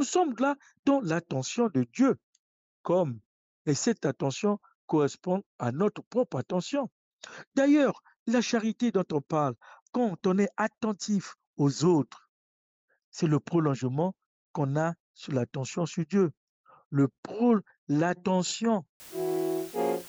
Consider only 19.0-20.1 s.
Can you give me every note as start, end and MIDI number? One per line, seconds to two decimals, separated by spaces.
19.13 19.63 52
19.13 19.63 64
19.13 19.63 66
19.75 19.94 53
19.75 19.94 58
19.75 19.94 61
19.75 19.94 66
19.75 19.94 68